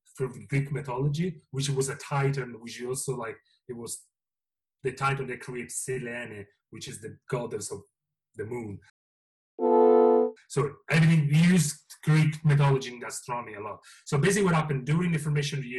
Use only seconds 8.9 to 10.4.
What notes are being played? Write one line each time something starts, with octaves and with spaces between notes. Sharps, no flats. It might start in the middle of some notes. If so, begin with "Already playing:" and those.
B3 F4 A4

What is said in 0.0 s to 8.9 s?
from Greek mythology, which was a titan, which also like, it was the titan that created Selene, which is the goddess of the moon.